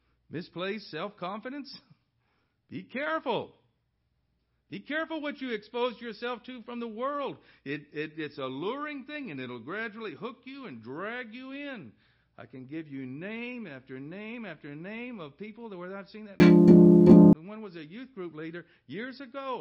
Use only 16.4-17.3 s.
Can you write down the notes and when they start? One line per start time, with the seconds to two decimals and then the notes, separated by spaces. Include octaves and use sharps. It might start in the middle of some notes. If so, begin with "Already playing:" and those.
Already playing: F3 G#3 D4
16.68 F3 G#3 D4
17.07 F3 G#3 D4